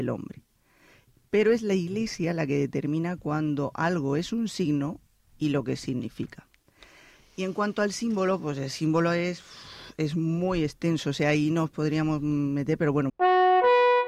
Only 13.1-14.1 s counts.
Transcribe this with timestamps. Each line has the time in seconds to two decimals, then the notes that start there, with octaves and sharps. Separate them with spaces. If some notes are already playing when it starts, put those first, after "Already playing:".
13.20 F#4
13.62 B4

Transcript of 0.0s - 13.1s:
el hombre. Pero es la Iglesia la que determina cuando algo es un signo y lo que significa. Y en cuanto al símbolo, pues el símbolo es, es muy extenso, o sea, ahí nos podríamos meter, pero bueno,